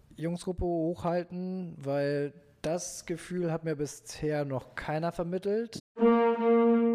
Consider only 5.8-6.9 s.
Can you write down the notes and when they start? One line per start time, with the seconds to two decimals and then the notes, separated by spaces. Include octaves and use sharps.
5.99 A#3
6.36 A#3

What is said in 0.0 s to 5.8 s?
Jungsgruppe hochhalten, weil das Gefühl hat mir bisher noch keiner vermittelt.